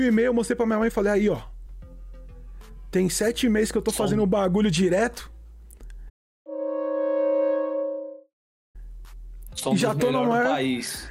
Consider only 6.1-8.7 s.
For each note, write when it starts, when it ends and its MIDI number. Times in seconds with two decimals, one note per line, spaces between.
6.48 8.20 63
6.48 8.20 72
6.48 8.20 73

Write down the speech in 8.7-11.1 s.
Somos e já tô no maior. país.